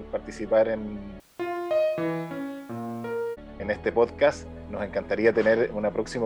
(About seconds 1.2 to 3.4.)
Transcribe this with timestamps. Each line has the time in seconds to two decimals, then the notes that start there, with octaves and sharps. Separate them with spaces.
1.39 F4
1.71 D#5
1.98 E3
2.31 C#4
2.69 A#2
3.04 A#4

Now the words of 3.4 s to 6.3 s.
en este podcast nos encantaría tener una próxima